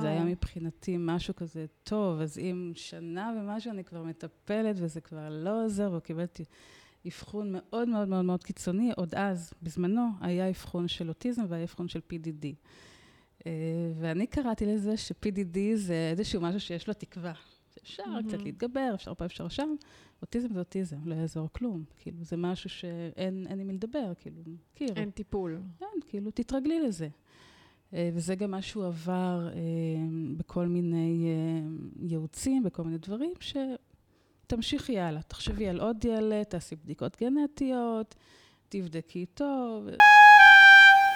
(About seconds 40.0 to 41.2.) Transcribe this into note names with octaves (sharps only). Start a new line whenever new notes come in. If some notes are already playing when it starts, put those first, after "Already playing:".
Already playing: G#5
G5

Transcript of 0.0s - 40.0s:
זה היה מבחינתי משהו כזה טוב, אז אם שנה ומשהו אני כבר מטפלת וזה כבר לא עוזר, קיבל אבחון מאוד מאוד מאוד מאוד קיצוני, עוד אז, בזמנו, היה אבחון של אוטיזם והיה אבחון של PDD. אה, ואני קראתי לזה ש-PDD זה איזשהו משהו שיש לו תקווה. שאפשר mm-hmm. קצת להתגבר, אפשר פה, אפשר שם. אוטיזם זה אוטיזם, לא יעזור כלום. כאילו, זה משהו שאין עם מי לדבר, כאילו, מכיר. אין טיפול. אין, כאילו, תתרגלי לזה. אה, וזה גם מה שהוא עבר אה, בכל מיני ייעוצים, בכל מיני דברים, שתמשיכי הלאה. תחשבי על עוד ילד, תעשי בדיקות גנטיות, תבדקי איתו,